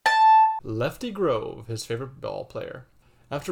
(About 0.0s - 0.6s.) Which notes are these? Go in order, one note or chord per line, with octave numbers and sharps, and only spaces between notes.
A5